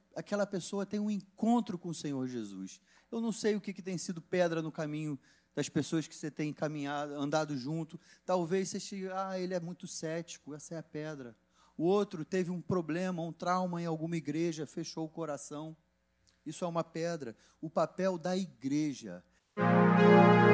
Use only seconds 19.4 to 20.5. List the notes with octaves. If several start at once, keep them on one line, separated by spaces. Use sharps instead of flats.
A#2 F3 G#3
G#4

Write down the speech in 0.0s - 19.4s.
aquela pessoa tenha um encontro com o Senhor Jesus. Eu não sei o que, que tem sido pedra no caminho das pessoas que você tem caminhado, andado junto. Talvez você chegue, ah, ele é muito cético, essa é a pedra. O outro teve um problema, um trauma em alguma igreja, fechou o coração. Isso é uma pedra. O papel da igreja